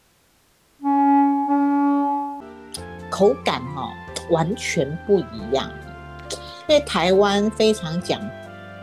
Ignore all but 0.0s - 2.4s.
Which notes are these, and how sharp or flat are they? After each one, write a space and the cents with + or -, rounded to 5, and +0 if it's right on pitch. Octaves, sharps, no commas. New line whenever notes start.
C#4 +20
C#4 +40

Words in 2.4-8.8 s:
口感哈完全不一样，因为台湾非常讲